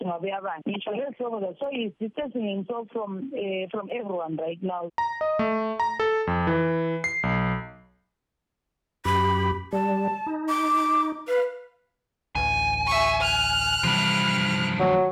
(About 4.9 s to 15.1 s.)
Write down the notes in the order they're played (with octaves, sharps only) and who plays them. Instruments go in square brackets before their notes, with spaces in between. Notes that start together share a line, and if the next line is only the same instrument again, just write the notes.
[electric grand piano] A#5
D#5
A3
A#5
A4
F2
E3
C7
B1
[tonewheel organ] F#2 G4 [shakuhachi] B5
[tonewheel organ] G3 [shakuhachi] A5
[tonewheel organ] D#4
[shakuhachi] D6
[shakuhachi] B4 [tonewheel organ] F5
[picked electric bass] A1 D2 [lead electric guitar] G#5
[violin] E5 C#6
F6 F#6
[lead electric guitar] G2 F3 [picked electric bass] C3 E3 G3
[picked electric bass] D#3 A3 [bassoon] F#3